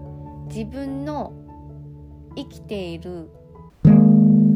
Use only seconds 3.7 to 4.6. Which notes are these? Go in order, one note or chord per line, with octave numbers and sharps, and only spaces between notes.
D#3 G#3 A#3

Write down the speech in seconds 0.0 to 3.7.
自分の生きている